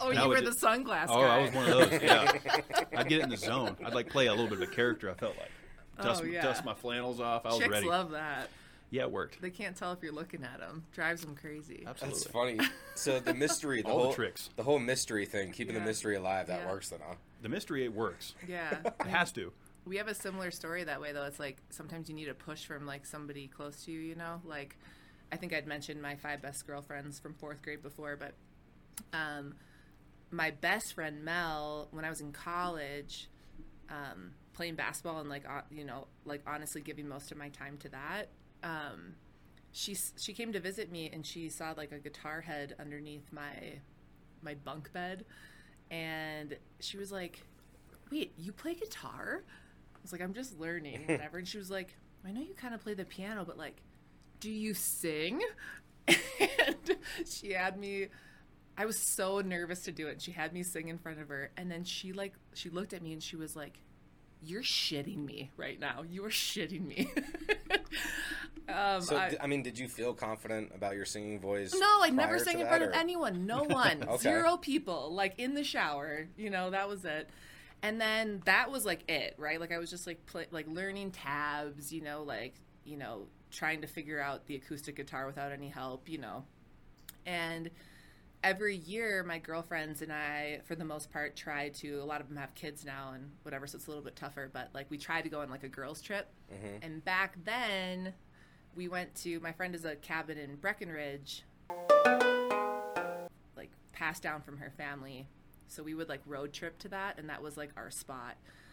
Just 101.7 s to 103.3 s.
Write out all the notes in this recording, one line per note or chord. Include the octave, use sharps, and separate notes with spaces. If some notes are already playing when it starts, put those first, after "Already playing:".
Already playing: F3
D5
B3
B4
G#3
F3